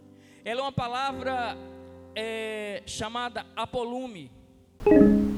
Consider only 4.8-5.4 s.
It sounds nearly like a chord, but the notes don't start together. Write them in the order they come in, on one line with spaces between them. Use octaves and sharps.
G#4 D#4 C#4 G#3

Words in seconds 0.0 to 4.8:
ela é uma palavra é, chamada apolume,